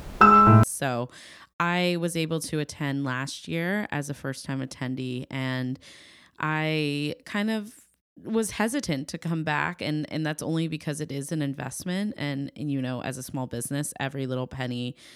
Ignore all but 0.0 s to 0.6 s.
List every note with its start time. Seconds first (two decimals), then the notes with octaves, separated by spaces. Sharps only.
0.21 G#3 E6
0.46 A2